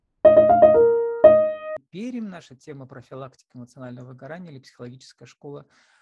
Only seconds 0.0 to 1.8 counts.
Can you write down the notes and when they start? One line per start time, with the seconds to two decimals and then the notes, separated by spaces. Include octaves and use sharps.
0.25 D#5
0.37 D#5
0.49 F5
0.62 D#5
0.74 A#4
1.24 D#5